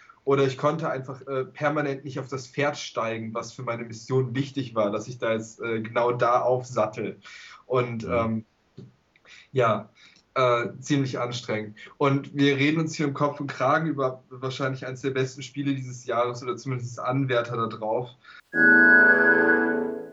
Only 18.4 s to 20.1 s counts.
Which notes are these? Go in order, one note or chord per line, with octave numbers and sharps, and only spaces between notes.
A1 E2 F#6 G#6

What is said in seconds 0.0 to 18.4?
Oder ich konnte einfach äh, permanent nicht auf das Pferd steigen, was für meine Mission wichtig war, dass ich da jetzt äh, genau da aufsattel. Und mhm. ähm, ja, äh, ziemlich anstrengend. Und wir reden uns hier im Kopf und Kragen über wahrscheinlich eines der besten Spiele dieses Jahres oder zumindest Anwärter da drauf.